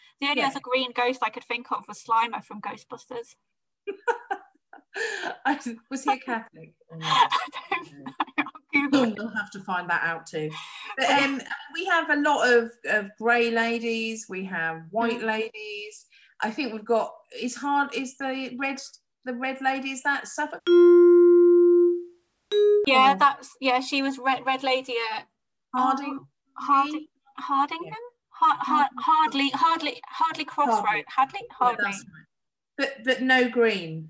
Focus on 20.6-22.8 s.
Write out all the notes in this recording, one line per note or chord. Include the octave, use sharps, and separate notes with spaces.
F4
G#4